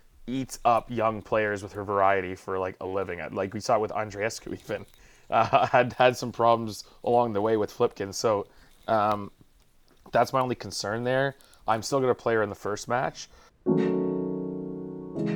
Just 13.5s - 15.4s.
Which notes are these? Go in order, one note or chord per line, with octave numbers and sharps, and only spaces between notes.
D#3 F#3 A3 C#4 F#4
C#3 E3 G#3 C#4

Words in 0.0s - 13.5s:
eats up young players with her variety for like a living. Like we saw with Andreescu even uh, had had some problems along the way with Flipkens. So um, that's my only concern there. I'm still going to play her in the first match.